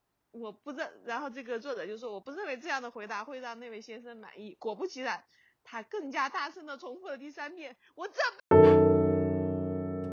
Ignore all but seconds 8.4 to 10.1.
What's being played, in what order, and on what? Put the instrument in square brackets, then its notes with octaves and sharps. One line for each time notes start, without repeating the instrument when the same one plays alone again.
[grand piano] F#2 D#3 A4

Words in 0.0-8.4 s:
我不认，然后这个作者就说：“我不认为这样的回答会让那位先生满意。”果不其然，他更加大声的重复了第三遍：“我这辈